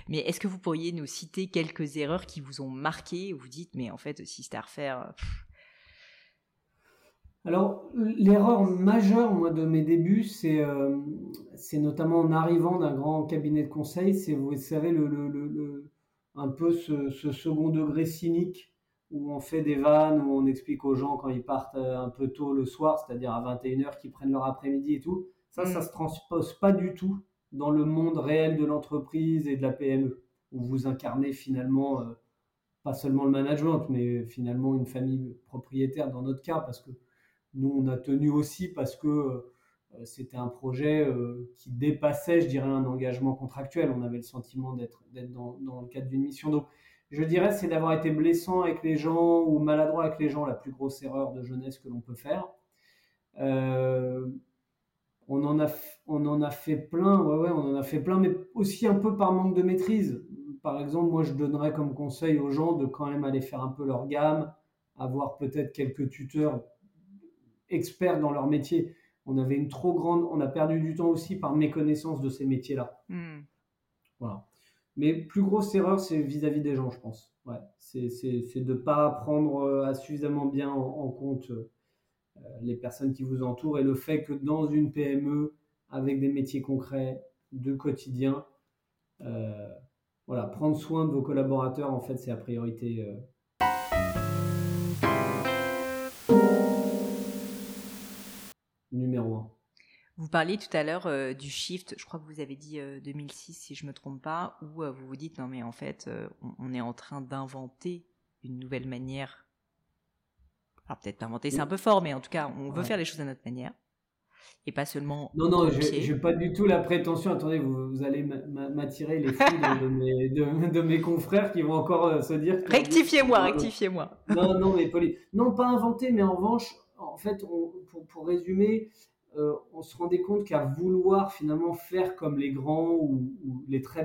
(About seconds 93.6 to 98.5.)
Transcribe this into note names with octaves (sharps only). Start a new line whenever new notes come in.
C5 F#5 A#5 B5
C#2 F#2 D#5 E5
G#2 D3 F3 C#5 E6
C3 G3 G#3 C#4 E4 F4 B4 C6
C4 C5
G3 G#3 B3 C4 A#4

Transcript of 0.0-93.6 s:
Mais est-ce que vous pourriez nous citer quelques erreurs qui vous ont marqué où vous dites mais en fait si c'était à refaire Alors, l'erreur majeure, moi, de mes débuts, c'est euh, c'est notamment en arrivant d'un grand cabinet de conseil, c'est, vous savez, le, le, le, un peu ce, ce, second degré cynique où on fait des vannes, où on explique aux gens quand ils partent euh, un peu tôt le soir, c'est-à-dire à 21h, qu'ils prennent leur après-midi et tout. Ça, ça mm. se transpose pas du tout dans le monde réel de l'entreprise et de la PME, où vous incarnez finalement euh, pas seulement le management, mais finalement une famille propriétaire dans notre cas, parce que nous, on a tenu aussi parce que euh, c'était un projet euh, qui dépassait, je dirais, un engagement contractuel. On avait le sentiment d'être d'être dans, dans le cadre d'une mission. Donc, je dirais, c'est d'avoir été blessant avec les gens ou maladroit avec les gens, la plus grosse erreur de jeunesse que l'on peut faire. Euh, on en a, on en a fait plein, ouais, ouais, on en a fait plein, mais aussi un peu par manque de maîtrise. Par exemple, moi, je donnerais comme conseil aux gens de quand même aller faire un peu leur gamme, avoir peut-être quelques tuteurs experts dans leur métier. On avait une trop grande, on a perdu du temps aussi par méconnaissance de ces métiers-là. Hmm. Voilà. Mais plus grosse erreur, c'est vis-à-vis des gens, je pense. Ouais, c'est c'est de pas prendre euh, suffisamment bien en, compte euh, les personnes qui vous entourent et le fait que dans une PME avec des métiers concrets de quotidien, euh, voilà, prendre soin de vos collaborateurs, en fait, c'est la priorité euh,